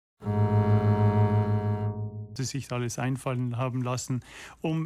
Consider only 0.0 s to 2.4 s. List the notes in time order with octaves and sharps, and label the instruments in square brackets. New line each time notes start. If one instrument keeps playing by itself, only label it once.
[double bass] A1 G#2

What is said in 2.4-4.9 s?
sie sich alles einfallen haben lassen, um